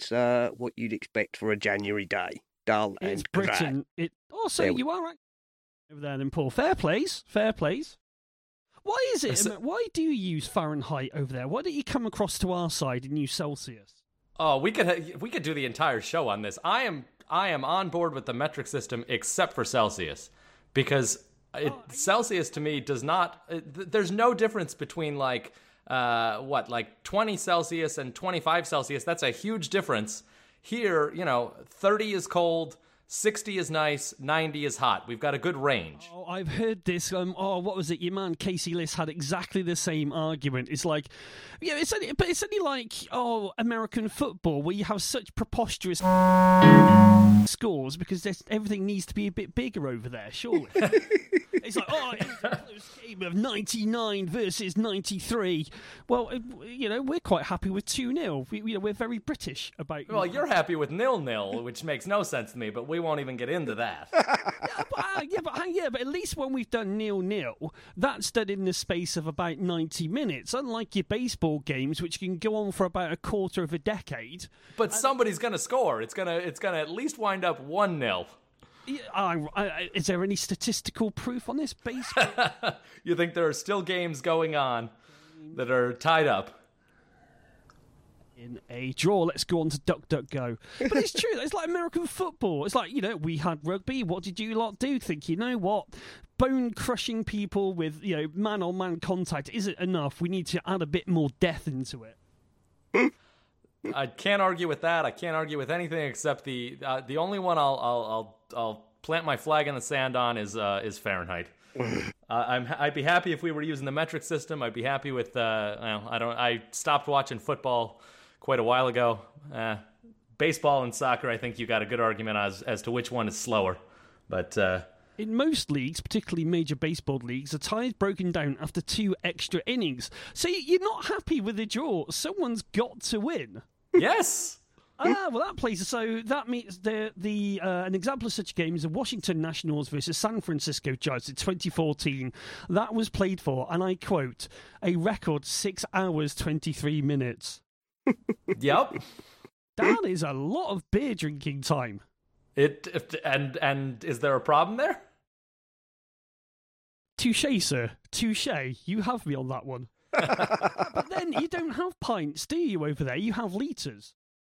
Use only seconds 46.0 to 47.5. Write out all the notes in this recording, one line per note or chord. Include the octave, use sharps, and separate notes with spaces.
F#3
D3 E3 G#3
G#2